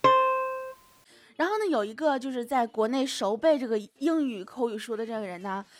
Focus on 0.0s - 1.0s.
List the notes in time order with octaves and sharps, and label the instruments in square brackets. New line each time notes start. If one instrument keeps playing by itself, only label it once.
[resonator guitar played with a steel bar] C5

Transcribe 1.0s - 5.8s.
然后呢，有一个就是在国内熟背这个英语口语书的这个人呢，